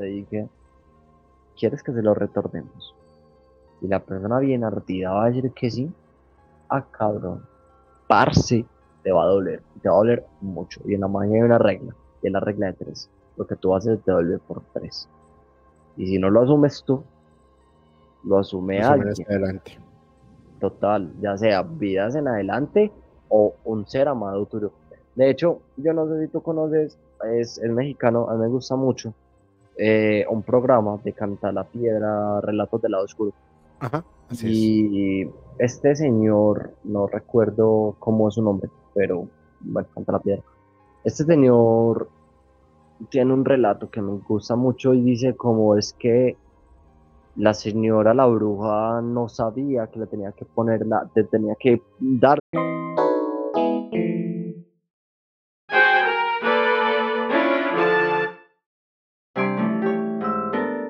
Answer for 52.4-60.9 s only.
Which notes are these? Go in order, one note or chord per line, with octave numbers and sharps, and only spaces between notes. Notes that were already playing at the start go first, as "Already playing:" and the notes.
E3 C4 D#5 C6
D4 D#4 F#4 A4 B4 C#5
G#3 B3 E4 G#4
E3 F3 A3
F#4 G#4 C5 G5 G#5
A#4
A#3 A4 B4 D5
C#4 D4 E4 F4
D3 F3 A5
C3 G3 D4 G#5 C6 D6
E3 F3 A3 C#4
G4 C#5
G#2 E6
B3 D4 A4 A#4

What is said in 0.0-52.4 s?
diga, ¿quieres que se lo retornemos? Y la persona bien ardida va a decir que sí, ah, cabrón, parce, te va a doler, te va a doler mucho. Y en la magia hay una regla, y es la regla de tres. Lo que tú haces te vuelve por tres. Y si no lo asumes tú, lo asume alguien. Adelante. Total, ya sea vidas en adelante o un ser amado tuyo. De hecho, yo no sé si tú conoces, es, el mexicano, a mí me gusta mucho, eh, un programa de Canta la Piedra, Relatos del Lado Oscuro. Ajá, así y este señor, no recuerdo cómo es su nombre, pero bueno, canta la piedra. Este señor tiene un relato que me gusta mucho y dice como es que la señora, la bruja, no sabía que le tenía que poner la, tenía que dar